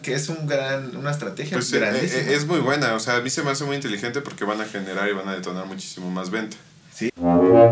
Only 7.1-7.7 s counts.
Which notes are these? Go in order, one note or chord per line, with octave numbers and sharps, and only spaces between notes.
F2
F#2
A#2